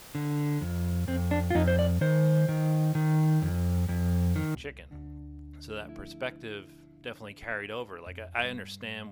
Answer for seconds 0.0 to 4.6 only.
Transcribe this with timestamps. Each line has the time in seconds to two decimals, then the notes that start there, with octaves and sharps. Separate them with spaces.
0.15 D3
0.61 F2
1.08 F2 C4
1.31 D4
1.50 F4
1.55 F2 D#4
1.68 C5
1.79 D5
2.01 D#3 C5
2.49 D#3
2.95 D#3
3.42 F2
3.88 F2
4.36 D#3